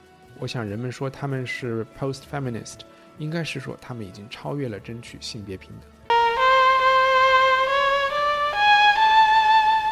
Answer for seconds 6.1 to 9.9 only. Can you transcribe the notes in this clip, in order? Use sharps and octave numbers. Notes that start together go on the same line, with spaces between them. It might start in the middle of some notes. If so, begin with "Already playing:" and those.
Already playing: A#4
C5
C5
C#5
D5
G#5
A5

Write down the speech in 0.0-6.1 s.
我想，人们说她们是 post-feminist。应该是说，他们已经超越了争取性别平等，